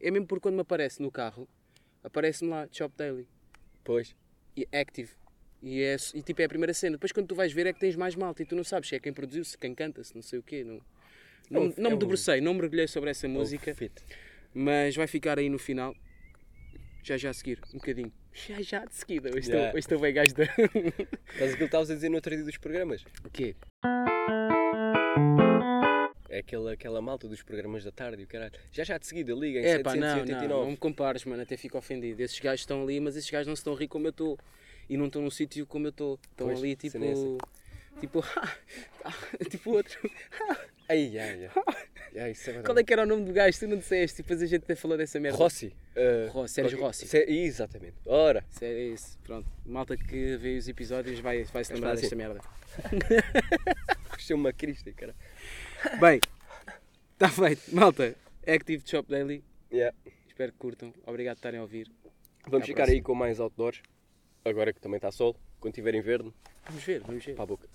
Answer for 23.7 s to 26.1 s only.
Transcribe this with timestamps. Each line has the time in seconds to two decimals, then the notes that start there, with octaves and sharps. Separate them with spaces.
23.84 B3
24.07 F4 A4
24.28 A3
24.50 E4 A4
24.73 A3
24.94 E4 G#4 B4
25.16 D3
25.38 F3 A3 C4 G#4
25.60 B3
25.82 D4 G#4 B4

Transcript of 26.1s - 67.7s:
É aquela, aquela malta dos programas da tarde e o caralho. Já já de seguida, liga em É pá, não, não, 789. não me compares, mano, até fico ofendido. Esses gajos estão ali, mas esses gajos não se estão a rir como eu estou. E não estão num sítio como eu estou. Estão ali a tipo. É. Tipo. tipo outro. Ai, ai, ai. ai isso é. Qual é que era o nome do gajo? Tu não disseste. E depois a gente até falou dessa merda. Rossi. Uh, Rossi, Sérgio Rossi. Sé- Exatamente. Ora. É isso, pronto. Malta que vê os episódios vai, vai se lembrar assim. desta merda. Isto é uma crista, cara. Bem, está feito. Malta, Active Shop Daily. Yeah. Espero que curtam. Obrigado por estarem a ouvir. Vamos ficar próxima. aí com mais outdoors. Agora que também está sol. Quando tiver inverno, Vamos ver, vamos ver. para a boca.